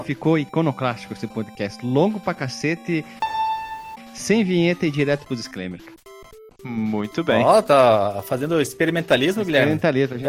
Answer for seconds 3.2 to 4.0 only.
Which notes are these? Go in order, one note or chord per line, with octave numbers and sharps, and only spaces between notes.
A5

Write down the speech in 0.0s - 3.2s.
que ficou iconoclástico esse podcast. Longo pra cacete,